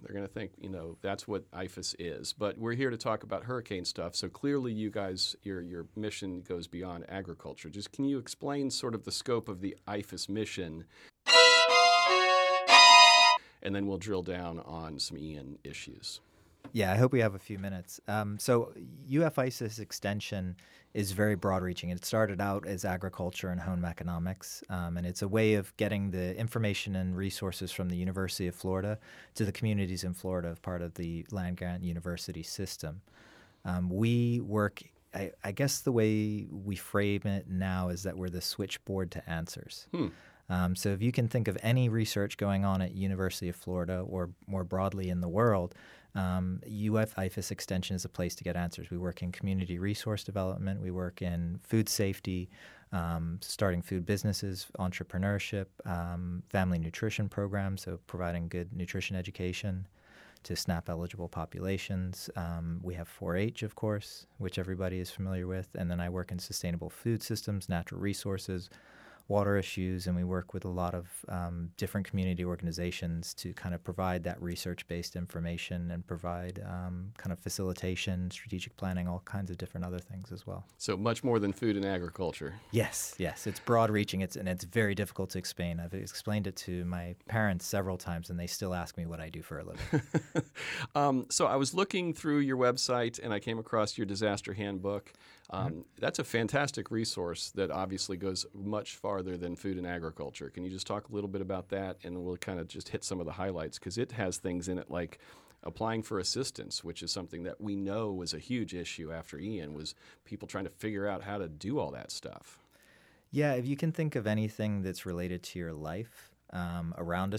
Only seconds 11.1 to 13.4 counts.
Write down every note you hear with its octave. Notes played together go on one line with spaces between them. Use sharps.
B4 E5 F6 B6
F5 C6 D#6
F#4 C#5
D#5 F5 A#5 B5 D#6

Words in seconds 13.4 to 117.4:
and then we'll drill down on some Ian issues. Yeah, I hope we have a few minutes. Um, so, UF IFAS extension is very broad reaching. It started out as agriculture and home economics, um, and it's a way of getting the information and resources from the University of Florida to the communities in Florida as part of the land grant university system. Um, we work, I, I, guess the way we frame it now is that we're the switchboard to answers. Hmm. Um, so if you can think of any research going on at University of Florida or more broadly in the world, um, UF IFAS Extension is a place to get answers. We work in community resource development. We work in food safety, um, starting food businesses, entrepreneurship, um, family nutrition programs, so providing good nutrition education to SNAP eligible populations. Um, we have 4 H, of course, which everybody is familiar with. And then I work in sustainable food systems, natural resources, water issues, and we work with a lot of um, different community organizations to kind of provide that research based information and provide um, kind of facilitation, strategic planning, all kinds of different other things as well. So much more than food and agriculture. Yes, yes. It's broad reaching, it's, and it's very difficult to explain. I've explained it to my parents several times, and they still ask me what I do for a living. um, so I was looking through your website and I came across your disaster handbook. Um, mm-hmm. That's a fantastic resource that obviously goes much farther than food and agriculture. Can you just talk a little bit about that, and we'll kind of just hit some of the highlights because it has things in it like applying for assistance, which is something that we know was a huge issue after Ian, was people trying to figure out how to do all that stuff. Yeah, if you can think of anything that's related to your life, um, around a